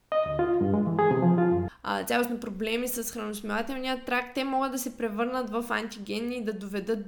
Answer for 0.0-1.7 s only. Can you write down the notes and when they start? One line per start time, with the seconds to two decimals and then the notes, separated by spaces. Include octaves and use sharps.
0.12 D#5
0.26 D2
0.39 F4
0.61 G2
0.74 G#3
0.86 E3
0.99 G#4
1.11 C3
1.22 F3
1.38 F4
1.51 F#2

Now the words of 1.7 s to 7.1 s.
цялостни проблеми с храносмилателния тракт, те могат да се превърнат в антигенни и да доведат